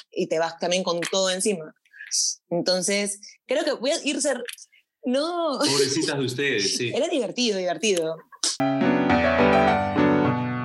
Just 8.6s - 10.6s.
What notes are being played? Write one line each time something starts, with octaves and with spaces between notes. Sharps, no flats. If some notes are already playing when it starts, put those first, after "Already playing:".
Already playing: C#3 E5 G5
F#3 B3 D4
E2 D5 F#5
C#5 E5
D3 G3 B3 B4 D5
E5 G5
G2 D5 F#5
D3 F#3 B3 D4
B2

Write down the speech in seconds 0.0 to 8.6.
Y te vas también con todo encima. Entonces, creo que voy a ir ser... No, Pobrecitas de ustedes, sí. era divertido, divertido.